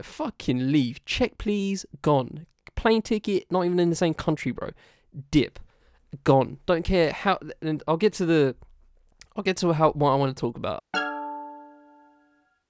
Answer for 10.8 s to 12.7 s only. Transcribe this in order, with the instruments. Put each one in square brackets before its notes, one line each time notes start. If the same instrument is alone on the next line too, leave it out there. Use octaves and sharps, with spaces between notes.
[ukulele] D4 A4 A5 [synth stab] F#5 F6 G#6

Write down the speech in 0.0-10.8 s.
fucking leave. Check, please. Gone. Plane ticket, not even in the same country, bro. Dip. Gone. Don't care how. And I'll get to the. I'll get to how what I want to talk about